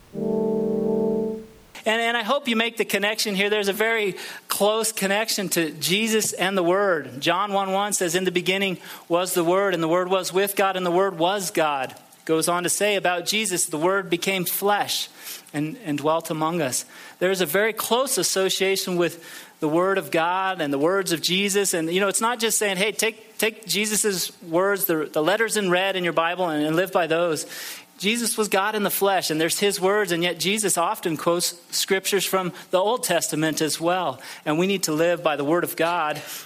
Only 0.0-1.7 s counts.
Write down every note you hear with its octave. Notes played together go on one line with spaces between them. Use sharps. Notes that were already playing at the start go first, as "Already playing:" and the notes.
D#3 G3 A3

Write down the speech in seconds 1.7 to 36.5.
And, and I hope you make the connection here. There's a very close connection to Jesus and the Word. John 1 1 says, In the beginning was the Word, and the Word was with God, and the Word was God goes on to say about Jesus, the Word became flesh and, and dwelt among us. There is a very close association with the Word of God and the words of Jesus. And, you know, it's not just saying, hey, take, take Jesus' words, the, the letters in red in your Bible, and, and live by those. Jesus was God in the flesh, and there's his words, and yet Jesus often quotes scriptures from the Old Testament as well. And we need to live by the Word of God